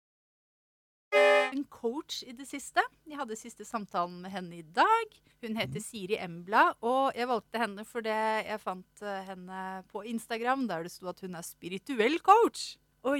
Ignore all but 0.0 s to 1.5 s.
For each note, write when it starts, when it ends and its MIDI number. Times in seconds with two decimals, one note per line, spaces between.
1.13 1.44 60
1.13 1.44 68
1.13 1.39 74